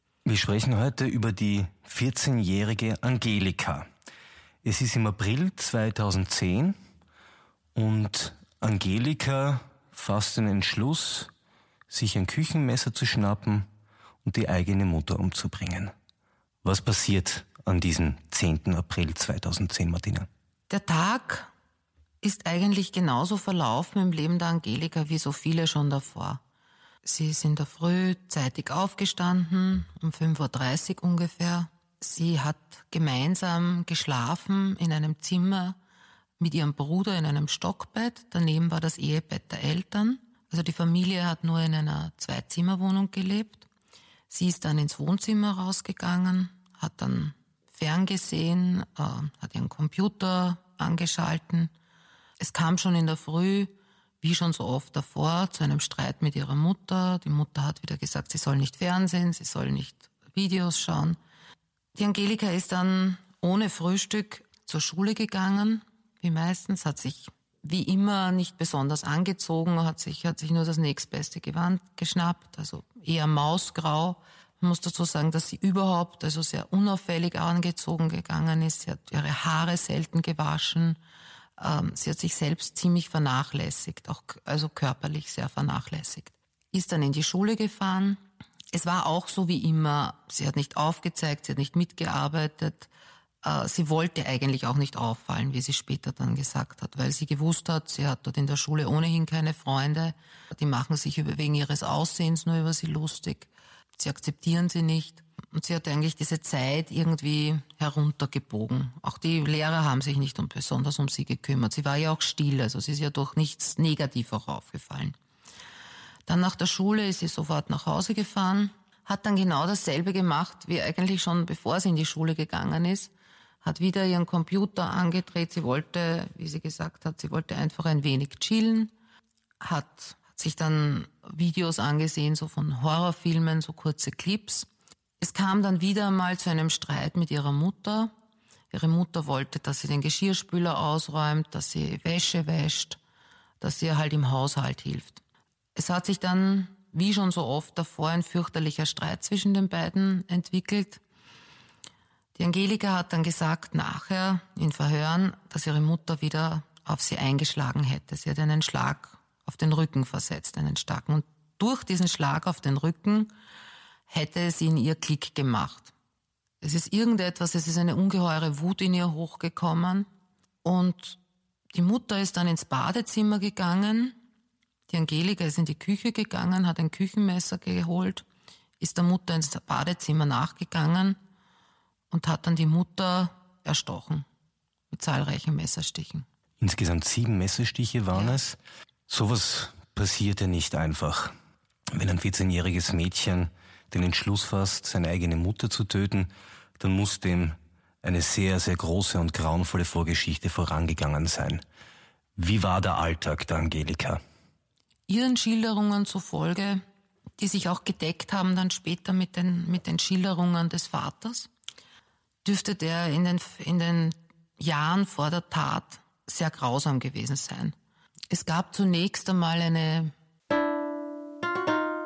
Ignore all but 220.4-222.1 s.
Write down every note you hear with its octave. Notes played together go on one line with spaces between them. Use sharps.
D4 E4
F4
F#4
D#4 F4